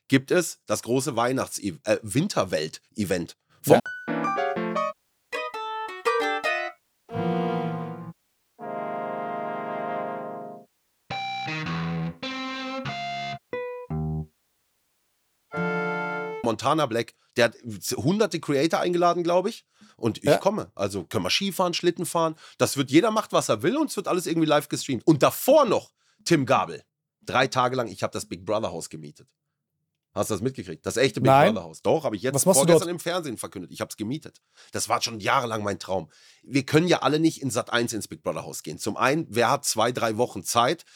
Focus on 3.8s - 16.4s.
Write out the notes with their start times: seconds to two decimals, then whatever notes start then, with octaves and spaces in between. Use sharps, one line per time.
3.86 F#6
4.08 E3 A#3 C#4 D4 E4
4.24 G5 D6
4.36 G4 G#4 C#5 F5 F#5
4.56 F3 A3
4.75 D5 D#5 C#6 D#6
5.33 B4 C#5 D#5
5.54 A4
5.88 F#4
6.05 A#4 B4 D6 G6
6.20 D4 G4 A4
6.44 F4 D#5 E5 F#5
7.11 A#2 E3 F3 A#3 B3
8.61 C3 D#3 F3 G#3 A#3
11.11 B1 G5
11.48 D#3
11.66 E2
12.23 C4
12.85 C#2 F5
13.53 B4
13.90 D#2
15.54 D3 F3 D#4 A4 F5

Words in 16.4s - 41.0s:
Montana Black. Der hat hunderte Creator eingeladen, glaube ich. Und ich Ja. komme. Also können wir Skifahren, Schlitten fahren. Das wird, jeder macht, was er will und es wird alles irgendwie live gestreamt. Und davor noch Tim Gabel. Drei Tage lang, ich habe das Big Brother Haus gemietet. Hast du das mitgekriegt? Das echte Big Nein. Brother Haus. Doch, habe ich jetzt Was machst du vorgestern dort? im Fernsehen verkündet. Ich habe es gemietet. Das war schon jahrelang mein Traum. Wir können ja alle nicht in Sat 1 ins Big Brother Haus gehen. Zum einen, wer hat zwei, drei Wochen Zeit?